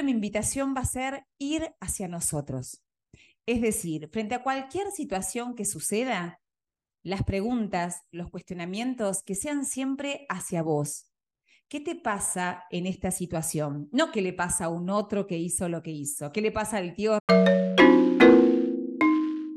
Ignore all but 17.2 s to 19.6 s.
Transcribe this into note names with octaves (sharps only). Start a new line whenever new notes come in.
F#3 A#4 E5
C#5
C4 D4 D#4 F4 F#4 C5
A#3 C4 E4 F4 A#4 B4
D#4